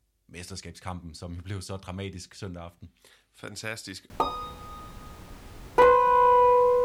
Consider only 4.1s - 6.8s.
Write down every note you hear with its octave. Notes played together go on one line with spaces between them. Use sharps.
D#6
B4 C5